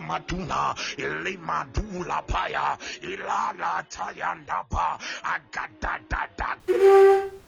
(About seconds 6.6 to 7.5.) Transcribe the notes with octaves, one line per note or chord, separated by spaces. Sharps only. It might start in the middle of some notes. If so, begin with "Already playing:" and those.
F#4
B4
G4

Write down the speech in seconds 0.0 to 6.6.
matuna ilimadula paya ilala tayanda pa agadadada